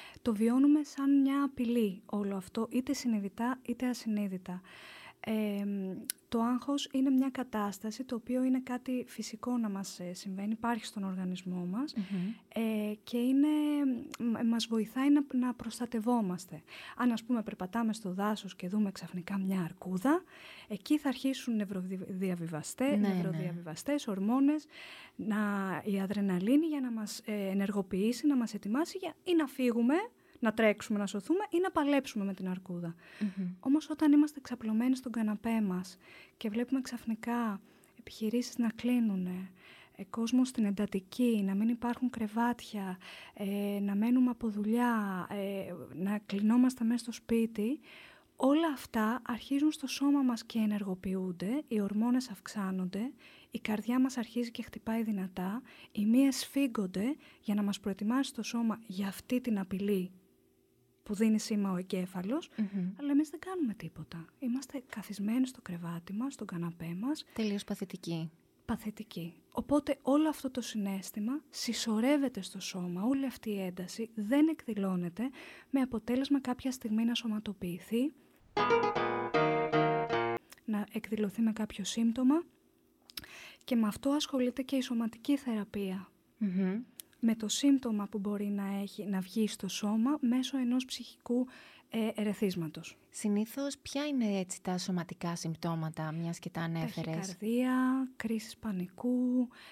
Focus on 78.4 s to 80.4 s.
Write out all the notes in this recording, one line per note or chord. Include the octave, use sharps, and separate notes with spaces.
A#2 G#3 B3 G#4
A#4
G#4
A#2 G#3 B3
D#3 F#3 A#3 D#4
D#3 F#3 A#3
A#2 A#3